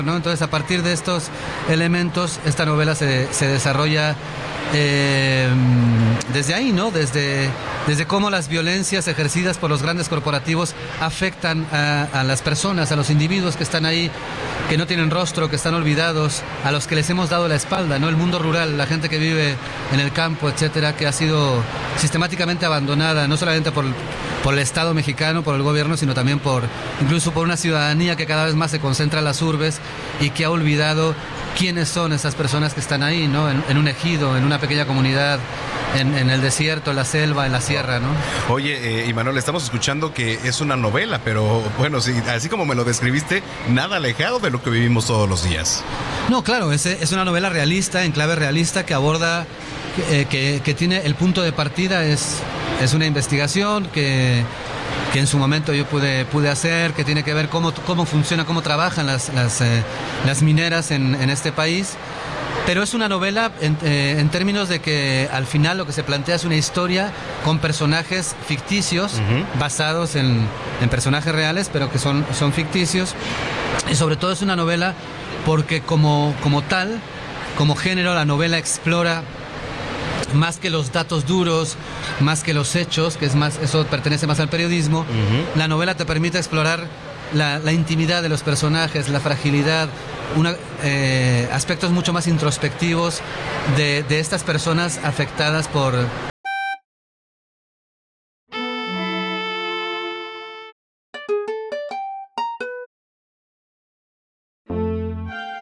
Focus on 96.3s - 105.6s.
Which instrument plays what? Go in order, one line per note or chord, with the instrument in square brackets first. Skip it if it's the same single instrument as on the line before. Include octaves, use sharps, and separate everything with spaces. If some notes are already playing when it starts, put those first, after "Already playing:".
[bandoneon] G5
[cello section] B3 [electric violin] A4
[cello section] F#3 E4
F4
[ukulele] D5
G#4
A4
D5
G5
A#5
B4
[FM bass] F2 [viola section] A3
[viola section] F5 G5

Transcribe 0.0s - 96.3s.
¿no? Entonces, a partir de estos elementos, esta novela se, se desarrolla eh, desde ahí, ¿no? Desde, desde cómo las violencias ejercidas por los grandes corporativos afectan a, a, las personas, a los individuos que están ahí, que no tienen rostro, que están olvidados, a los que les hemos dado la espalda, ¿no? El mundo rural, la gente que vive en el campo, etcétera, que ha sido sistemáticamente abandonada, no solamente por, por el Estado mexicano, por el gobierno, sino también por incluso por una ciudadanía que cada vez más se concentra en las urbes y que ha olvidado quiénes son esas personas que están ahí, ¿no? En, en un ejido, en una pequeña comunidad, en, en, el desierto, en la selva, en la sierra, ¿no? Oye, eh, Imanol, estamos escuchando que es una novela, pero bueno, sí, así como me lo describiste, nada alejado de lo que vivimos todos los días. No, claro, es, es una novela realista, en clave realista, que aborda, eh, que, que, tiene el punto de partida, es, es una investigación que que en su momento yo pude, pude hacer, que tiene que ver cómo, cómo funciona, cómo trabajan las, las, eh, las mineras en, en, este país. Pero es una novela en, eh, en, términos de que al final lo que se plantea es una historia con personajes ficticios, uh -huh. basados en, en, personajes reales, pero que son, son ficticios. Y sobre todo es una novela porque como, como tal, como género, la novela explora más que los datos duros, más que los hechos, que es más, eso pertenece más al periodismo, uh -huh. la novela te permite explorar la, la, intimidad de los personajes, la fragilidad, una, eh, aspectos mucho más introspectivos de, de, estas personas afectadas por,